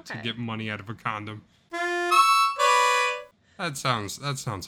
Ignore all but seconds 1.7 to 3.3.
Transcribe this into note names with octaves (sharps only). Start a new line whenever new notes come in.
F4
C#6 E6
B4 C#5 D5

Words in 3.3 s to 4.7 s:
That sounds that sounds